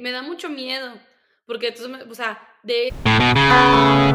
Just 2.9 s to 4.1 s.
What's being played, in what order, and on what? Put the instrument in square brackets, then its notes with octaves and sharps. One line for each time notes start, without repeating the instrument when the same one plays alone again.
[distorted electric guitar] A2
B2
C#3
[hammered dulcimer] B3
A3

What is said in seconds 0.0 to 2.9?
me da mucho miedo, porque entonces, o sea, de